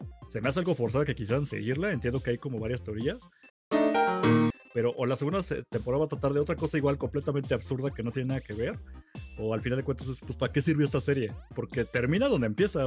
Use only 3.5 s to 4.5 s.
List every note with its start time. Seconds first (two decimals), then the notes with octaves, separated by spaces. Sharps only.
3.71 A3 D4 D#4
3.94 A#4 G5
4.07 F#3
4.23 A#2 D#3 A#3